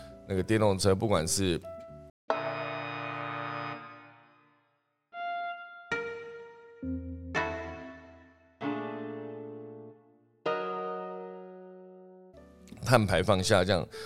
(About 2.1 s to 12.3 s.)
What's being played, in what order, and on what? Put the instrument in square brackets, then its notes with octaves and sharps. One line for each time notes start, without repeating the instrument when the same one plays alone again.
[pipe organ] A#2 D3 D#6 [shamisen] E5
[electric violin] F5
[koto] A#4
[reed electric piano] E2 C4
[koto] E4 F#4 A4
[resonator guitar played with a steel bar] A#2 A3 D4 G#4
F#3 A#4 D#5